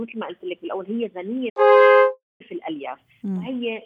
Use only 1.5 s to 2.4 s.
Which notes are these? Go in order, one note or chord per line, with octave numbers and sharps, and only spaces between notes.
G#4 C5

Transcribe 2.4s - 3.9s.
في الألياف،. وهي